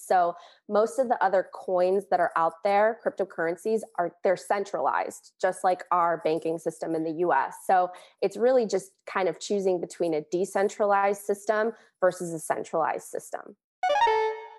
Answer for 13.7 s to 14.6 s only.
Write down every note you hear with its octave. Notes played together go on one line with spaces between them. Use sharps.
F#5
D5
G#5
A#5
A4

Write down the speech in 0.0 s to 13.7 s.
So most of the other coins that are out there, cryptocurrencies are they're centralized, just like our banking system in the US. So it's really just kind of choosing between a decentralized system versus a centralized system.